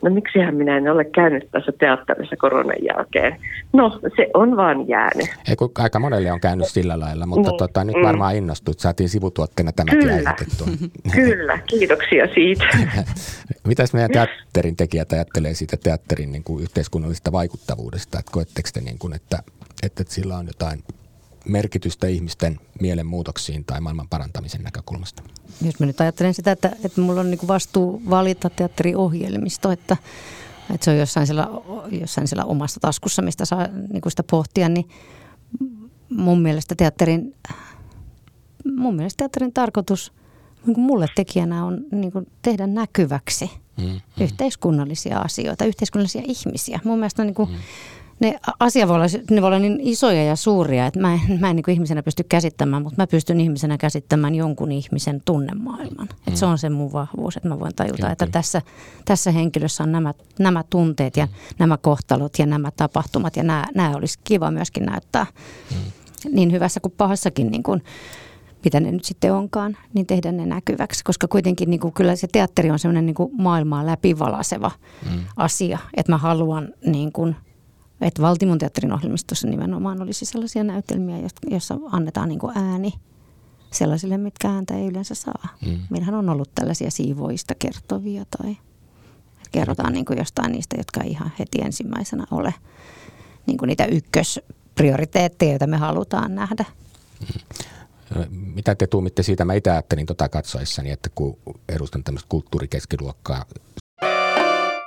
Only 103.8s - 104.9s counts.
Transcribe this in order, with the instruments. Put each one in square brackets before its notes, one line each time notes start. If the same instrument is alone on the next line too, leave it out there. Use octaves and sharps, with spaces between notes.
[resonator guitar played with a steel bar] F#3 D#5 [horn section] F#4 C5 D5 [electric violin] F5 D6
[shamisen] D#4 F4